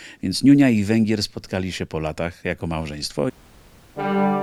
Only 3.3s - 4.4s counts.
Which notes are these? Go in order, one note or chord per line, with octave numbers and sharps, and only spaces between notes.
D3 G3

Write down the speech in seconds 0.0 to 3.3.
Więc Niunia i Węgier spotkali się po latach jako małżeństwo